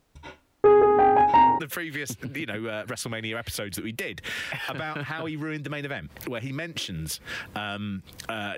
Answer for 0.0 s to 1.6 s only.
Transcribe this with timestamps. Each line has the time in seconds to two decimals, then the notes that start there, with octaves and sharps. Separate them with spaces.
0.64 G#4
0.81 G#4
0.99 G5
1.16 G#5
1.34 A#5